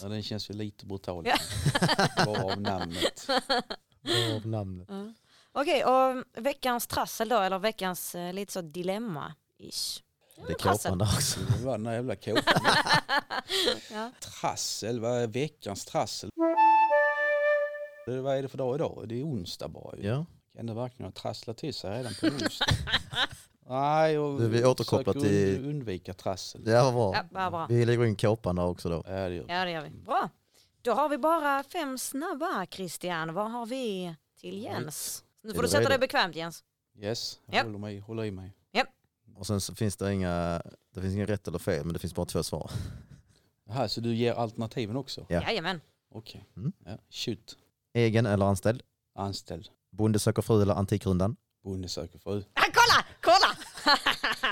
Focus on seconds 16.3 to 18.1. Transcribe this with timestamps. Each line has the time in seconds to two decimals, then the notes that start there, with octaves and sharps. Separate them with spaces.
16.38 E4
16.55 A5
16.90 D5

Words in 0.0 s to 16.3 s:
Ja, den känns ju lite brutal. Ja. Bara av namnet. Av namnet. Ja. Okej, och veckans trassel då, eller veckans eh, lite så dilemma-ish. Det är trassel. kåpan där också. Det var den där jävla kåpan. Ja. Trassel, vad är veckans trassel?